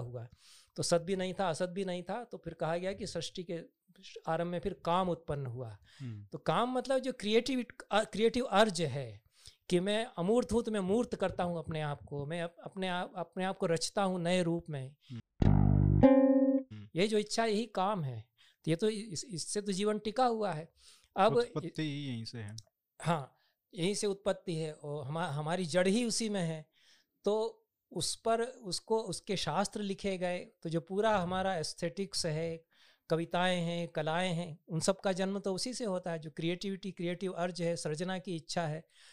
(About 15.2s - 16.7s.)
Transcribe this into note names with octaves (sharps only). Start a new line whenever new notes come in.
D1 G1
C4 C#4